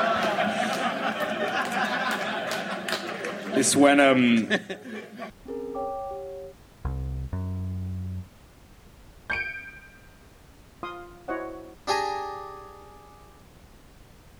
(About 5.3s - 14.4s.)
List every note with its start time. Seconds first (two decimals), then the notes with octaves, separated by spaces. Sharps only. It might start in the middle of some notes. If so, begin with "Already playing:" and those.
5.45 C4 C#4 G#4 A#4
5.75 C#5 G5 D6
6.07 G4 C#5 F#5
6.85 C2
7.33 F#2
9.30 G6 C#7 D7
10.83 F4 F5 C6 D#6
11.28 E4 F#4 C5 C#5 D#5 F#5
11.87 D4 G4 G#4 G#5 A#5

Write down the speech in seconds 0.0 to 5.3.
It's when um.